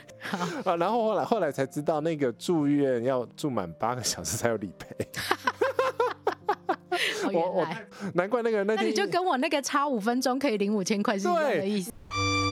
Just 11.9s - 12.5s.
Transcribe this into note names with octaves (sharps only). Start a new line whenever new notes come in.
G2 D6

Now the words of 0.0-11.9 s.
好啊，然后后来后来才知道，那个住院要住满八个小时才有理赔。我我难怪那个那天，那你就跟我那个差五分钟可以领五千块是一样的意思。